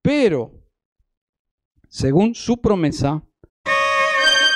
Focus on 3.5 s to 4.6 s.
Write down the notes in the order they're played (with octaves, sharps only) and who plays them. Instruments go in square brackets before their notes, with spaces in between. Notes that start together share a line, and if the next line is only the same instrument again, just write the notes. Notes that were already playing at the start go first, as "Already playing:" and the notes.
[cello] C#5 D#5
[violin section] G6